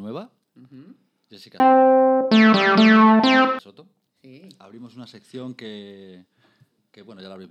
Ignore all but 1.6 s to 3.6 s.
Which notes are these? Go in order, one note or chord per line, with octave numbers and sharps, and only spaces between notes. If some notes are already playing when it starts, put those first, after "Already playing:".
Already playing: C4
A3
G3
A3
C4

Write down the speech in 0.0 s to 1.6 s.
nueva. Jessica